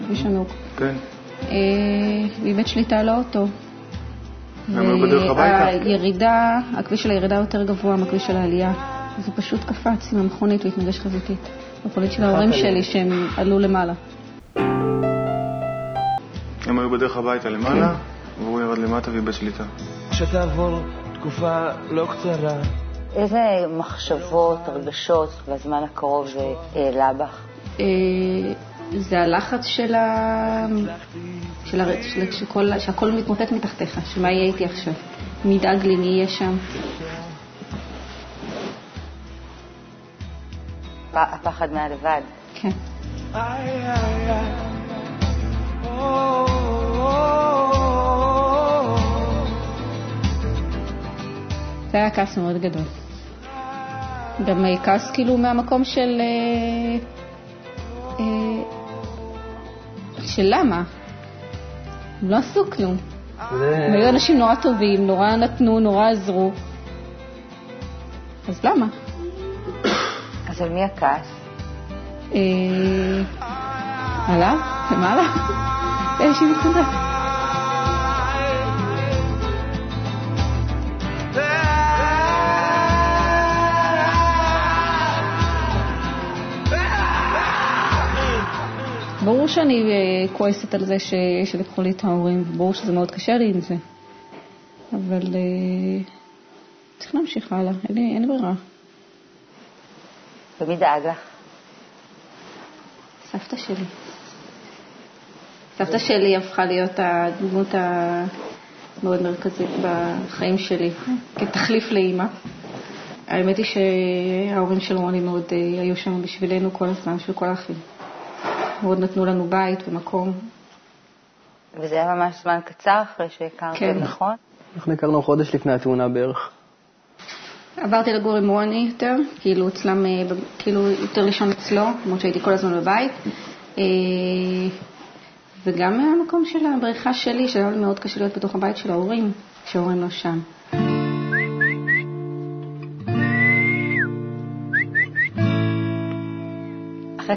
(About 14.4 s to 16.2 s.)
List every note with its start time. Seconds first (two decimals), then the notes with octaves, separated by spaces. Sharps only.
14.56 C3 G3 D4 F4 G4
14.80 A4
15.03 E5
15.26 F5
15.62 E5
15.95 G5